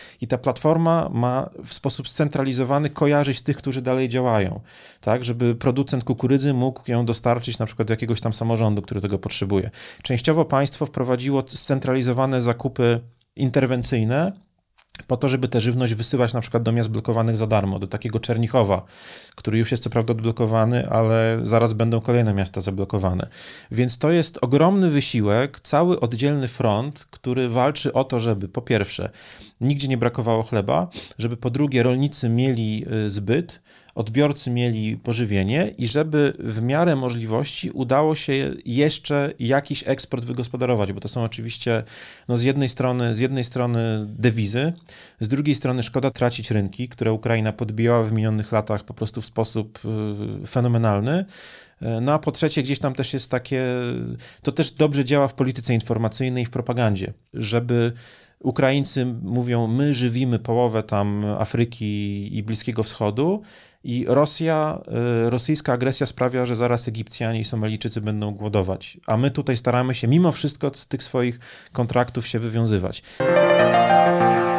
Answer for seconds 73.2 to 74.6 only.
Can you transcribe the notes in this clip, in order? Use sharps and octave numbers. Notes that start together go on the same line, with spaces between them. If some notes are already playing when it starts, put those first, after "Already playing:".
Already playing: C3 D#3 C5
F3
D5
F3
D5
A#2 D#5
A#2 F5
F3 G5
F3
A#2 G5
F3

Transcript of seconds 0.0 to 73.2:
I ta platforma ma w sposób scentralizowany kojarzyć tych, którzy dalej działają, tak, żeby producent kukurydzy mógł ją dostarczyć na przykład do jakiegoś tam samorządu, który tego potrzebuje. Częściowo państwo wprowadziło scentralizowane zakupy interwencyjne, po to, żeby tę żywność wysyłać na przykład do miast blokowanych za darmo, do takiego Czernichowa, który już jest co prawda odblokowany, ale zaraz będą kolejne miasta zablokowane. Więc to jest ogromny wysiłek, cały oddzielny front, który walczy o to, żeby po pierwsze nigdzie nie brakowało chleba, żeby po drugie rolnicy mieli y, zbyt, odbiorcy mieli pożywienie i żeby w miarę możliwości udało się jeszcze jakiś eksport wygospodarować, bo to są oczywiście no z, jednej strony, z jednej strony dewizy, z drugiej strony szkoda tracić rynki, które Ukraina podbijała w minionych latach po prostu w sposób y, fenomenalny. No a po trzecie, gdzieś tam też jest takie, to też dobrze działa w polityce informacyjnej i w propagandzie, żeby Ukraińcy mówią, my żywimy połowę tam Afryki i Bliskiego Wschodu i Rosja, y, rosyjska agresja sprawia, że zaraz Egipcjanie i Somalijczycy będą głodować, a my tutaj staramy się mimo wszystko z tych swoich kontraktów się wywiązywać.